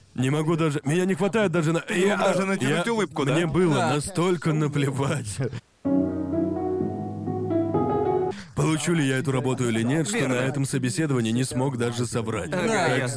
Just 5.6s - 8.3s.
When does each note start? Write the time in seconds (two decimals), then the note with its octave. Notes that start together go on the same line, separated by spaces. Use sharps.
5.85 F#2 C#4
5.88 D#3
6.09 D#4
6.32 F#2 D#3 E4
6.56 F#4
6.80 G#2 E3
7.27 G#2 E3 F#4
7.50 E4
7.74 E2 C3 E3 G#4
7.89 G#4
8.05 F#4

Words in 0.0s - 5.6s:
Не могу даже... Меня не хватает даже на... Я даже натянуть я- улыбку, да? Мне было Да. настолько наплевать,